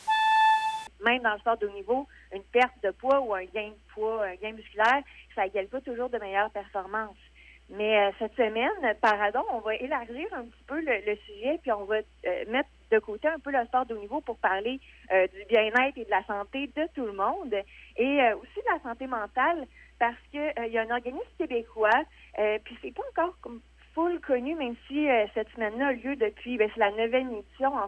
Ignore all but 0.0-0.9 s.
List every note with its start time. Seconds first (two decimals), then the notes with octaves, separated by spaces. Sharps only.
0.08 A5